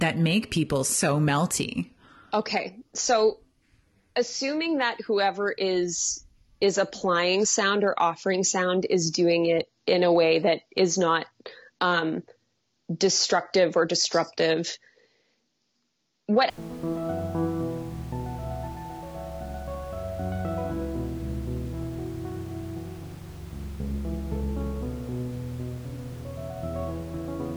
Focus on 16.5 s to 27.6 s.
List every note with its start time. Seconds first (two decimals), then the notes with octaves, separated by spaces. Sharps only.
16.58 E3 A3
16.70 B3
16.83 E3
16.97 E5
17.09 F#2 F#5
17.35 E3
17.60 B2
17.86 C#2
18.12 B2 A5
18.26 F#5
18.39 C#2 E5
18.51 F#5
18.64 E3 A5
18.77 A5
18.89 E3 F#5
19.03 C#5
19.15 C#2 E5
19.41 C#2 F#5
19.54 F#5
19.67 C#3 C#5
19.92 F#2 E5
20.19 F#2 F#5
20.32 F#5
20.45 E3 E5
20.58 B4
20.65 C#4
20.70 C#2 E4
20.95 B2
21.22 C#2
21.47 B2
21.73 E3 E4
21.99 F#2 F#4
22.25 F#2 F#4
22.50 F#2 E4
22.77 E3 F#4
23.02 C#3
23.28 C#2
23.53 C#2
23.80 C#2
24.05 E3
24.31 C#2 A4
24.57 C#3 C#4
24.82 B2 B3
25.08 B2
25.34 E2
25.60 B2
25.85 C#3
25.93 C#4
25.98 B3
26.12 E2
26.25 C#5
26.37 E3 E5
26.50 F#5
26.63 E2 E5
26.76 C#5
26.88 E3 B4
27.14 C#3 E4
27.28 C#4
27.40 C#3 B3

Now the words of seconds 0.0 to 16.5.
that make people so melty? Okay. So assuming that whoever is is applying sound or offering sound is doing it in a way that is not um, destructive or disruptive. What